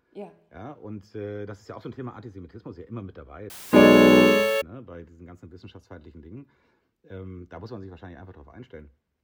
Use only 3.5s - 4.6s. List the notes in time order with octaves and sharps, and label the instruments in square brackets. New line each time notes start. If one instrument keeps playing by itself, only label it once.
[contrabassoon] B1 [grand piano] G#3 D5 [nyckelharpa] A4 C#5